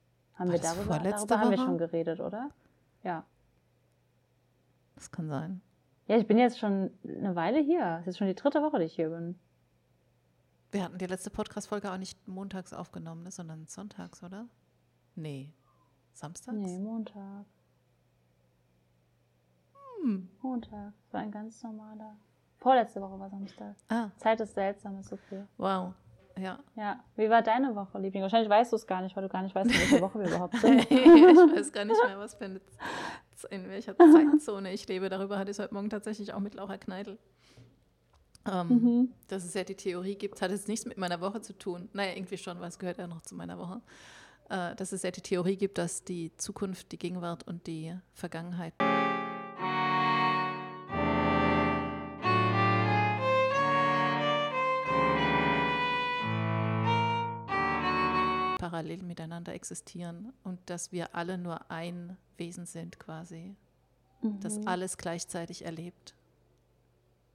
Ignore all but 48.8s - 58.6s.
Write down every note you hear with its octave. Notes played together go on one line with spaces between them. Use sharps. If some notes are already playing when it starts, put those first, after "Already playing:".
Already playing: C#3 F3 A3 C#4 G4
D3 F#3 A#3 F#4
E2 C3 F3 A3 D4 G4
A2 F#3 A3 D4 F4 F#4
G4
G#4
C5
D3 F#3 A#3 C#5
D5
C5
D2 C#3 E3 G3 A#3 C5
B4
A2 E3 A3
A#4
D#2 D3 F#3 G4
F#4
F#4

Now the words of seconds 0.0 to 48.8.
Haben War wir darüber, darüber haben wir Woche? schon geredet, oder? Ja. Das kann sein. Ja, ich bin jetzt schon eine Weile hier. Es ist schon die dritte Woche, die ich hier bin. Wir hatten die letzte Podcast-Folge auch nicht montags aufgenommen, ne, sondern sonntags, oder? Nee. Samstags? Nee, Montag. Hm. Montag. Das war ein ganz normaler. Vorletzte Woche war Samstag. Ah, Zeit ist seltsam, ist so viel. wow. Ja. Ja. Wie war deine Woche, Liebling? Wahrscheinlich weißt du es gar nicht, weil du gar nicht weißt, in welcher Woche wir überhaupt sind. ich weiß gar nicht mehr, was für eine, in welcher Zeitzone ich lebe. Darüber hatte ich heute Morgen tatsächlich auch mit Laura Kneidl. Ähm, Mhm. Dass es ja die Theorie gibt, hat jetzt nichts mit meiner Woche zu tun. Naja, irgendwie schon, weil es gehört ja noch zu meiner Woche. Äh, dass es ja die Theorie gibt, dass die Zukunft, die Gegenwart und die Vergangenheit